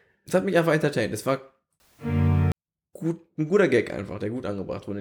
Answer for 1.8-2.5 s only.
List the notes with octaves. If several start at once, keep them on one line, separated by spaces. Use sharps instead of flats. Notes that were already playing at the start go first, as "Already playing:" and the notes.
F#2 D3 A#3